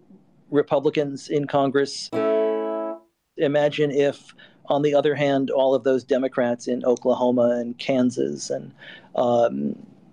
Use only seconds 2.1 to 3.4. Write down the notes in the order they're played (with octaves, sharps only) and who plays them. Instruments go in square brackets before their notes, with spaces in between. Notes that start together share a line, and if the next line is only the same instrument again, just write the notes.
[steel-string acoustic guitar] A3 C#4 E4